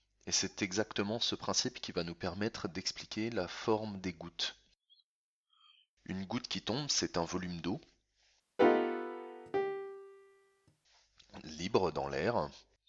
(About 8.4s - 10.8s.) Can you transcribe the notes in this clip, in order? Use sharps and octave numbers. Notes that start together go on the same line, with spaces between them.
B3 D#4 F4 G4 A4 B4
G4